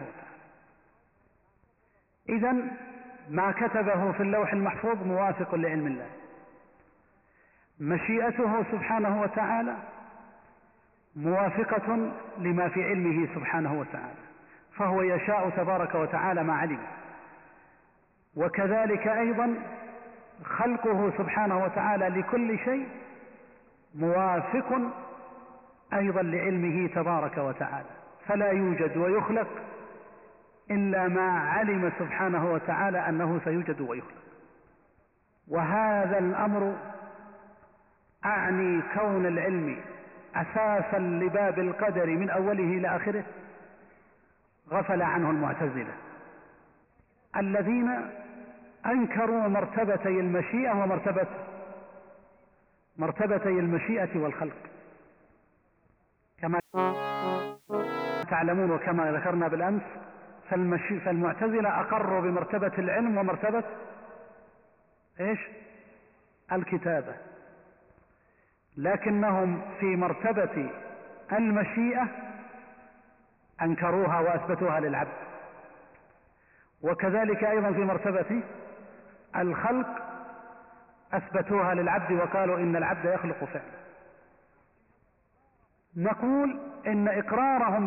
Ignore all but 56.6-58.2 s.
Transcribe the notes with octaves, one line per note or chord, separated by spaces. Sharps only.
C#3 F#3 G#3 C#4 G#4
F#3
C#3 E3 G#3 B3 E4 A#4